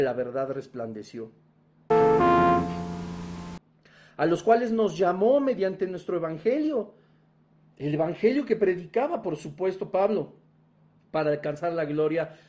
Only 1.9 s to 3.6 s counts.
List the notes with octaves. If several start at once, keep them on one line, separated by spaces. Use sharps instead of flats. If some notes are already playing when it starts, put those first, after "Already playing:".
Already playing: E3 A#3 A4
C#3
F2 F4
F3
F3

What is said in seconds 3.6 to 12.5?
A los cuales nos llamó mediante nuestro evangelio, el evangelio que predicaba, por supuesto, Pablo, para alcanzar la gloria